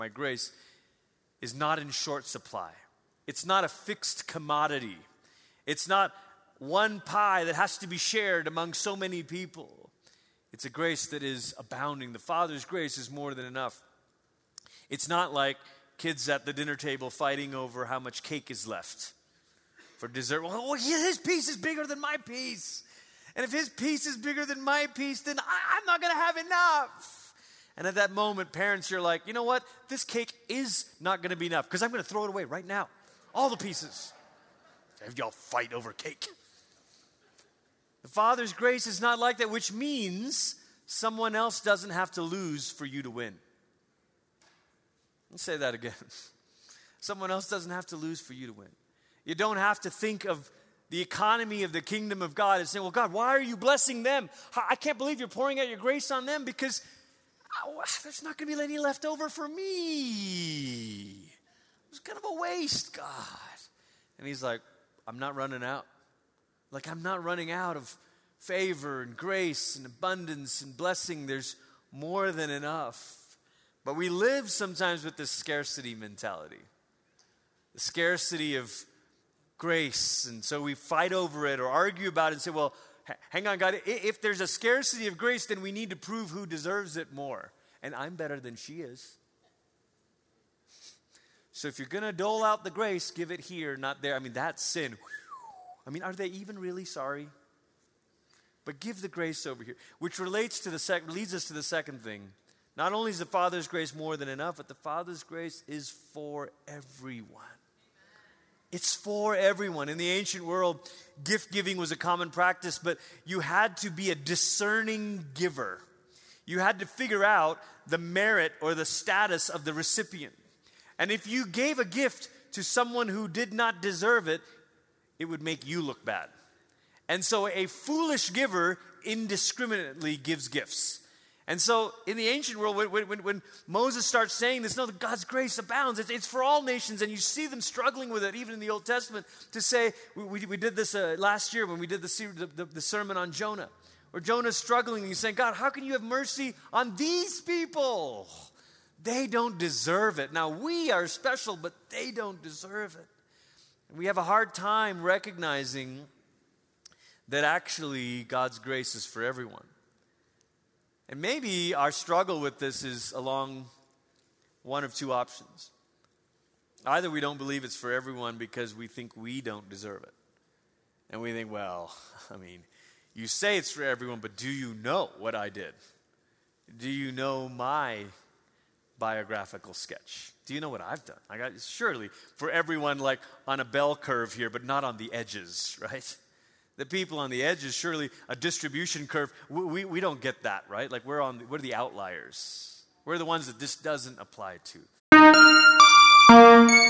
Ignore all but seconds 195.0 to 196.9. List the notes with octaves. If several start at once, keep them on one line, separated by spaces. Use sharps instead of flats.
D#4
F6
D6
A#3
C#7